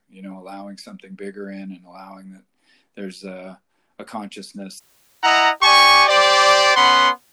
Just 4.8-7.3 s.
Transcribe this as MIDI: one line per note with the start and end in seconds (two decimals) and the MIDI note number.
5.24 5.50 64
5.24 5.50 75
5.24 5.50 78
5.24 5.50 82
5.63 6.05 67
5.63 6.05 74
5.63 6.05 80
5.63 6.05 85
6.08 6.76 67
6.08 6.76 72
6.08 6.76 74
6.77 7.09 59
6.77 7.09 61
6.77 7.09 78
6.77 7.09 83
6.77 7.09 84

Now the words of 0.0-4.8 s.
you know allowing something bigger in and allowing that there's a, a consciousness